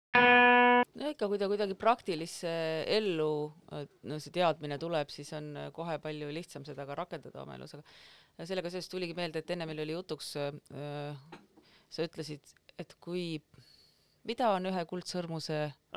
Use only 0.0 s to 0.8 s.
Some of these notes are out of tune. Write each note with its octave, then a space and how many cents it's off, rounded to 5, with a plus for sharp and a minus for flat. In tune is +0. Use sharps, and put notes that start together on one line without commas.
B3 -15